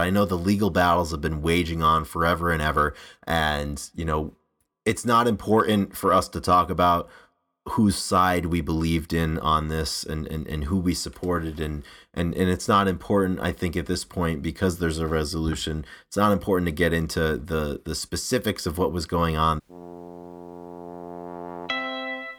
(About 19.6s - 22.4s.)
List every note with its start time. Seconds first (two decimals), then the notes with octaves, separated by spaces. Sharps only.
19.71 F2
21.70 C4 E5